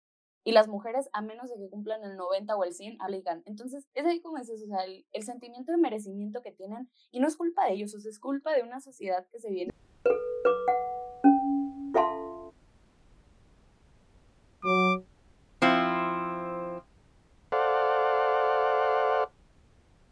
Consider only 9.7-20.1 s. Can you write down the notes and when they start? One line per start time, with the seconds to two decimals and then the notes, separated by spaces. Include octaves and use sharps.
10.06 A4 B4
10.45 B4 D6
10.68 F#5
11.24 C#4
11.94 F4 A4 E5 F5 A5 C6
14.65 F#3 D6
15.62 F3 C4 E4
17.52 A4 C5 D5 F5 F#5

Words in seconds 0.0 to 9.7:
Y las mujeres, a menos de que cumplan el 90 o el 100, aplican. Entonces, es ahí como dices, o sea, el, el sentimiento de merecimiento que tienen, y no es culpa de ellos, o sea, es culpa de una sociedad que se viene